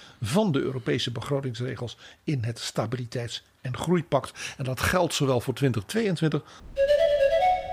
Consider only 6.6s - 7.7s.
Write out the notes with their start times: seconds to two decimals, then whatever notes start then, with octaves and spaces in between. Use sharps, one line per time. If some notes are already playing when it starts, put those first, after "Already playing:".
6.77 C#5
6.88 D5
6.98 E5
7.08 D5
7.19 C#5
7.30 E5
7.40 F#5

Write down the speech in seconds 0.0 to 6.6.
van de Europese begrotingsregels in het stabiliteits- en groeipact. En dat geldt zowel voor 2022